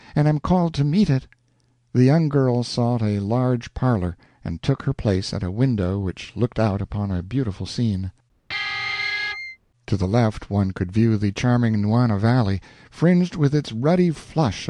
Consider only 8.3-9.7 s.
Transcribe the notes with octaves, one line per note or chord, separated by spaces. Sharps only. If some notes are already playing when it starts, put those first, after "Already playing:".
G4 G#4 C7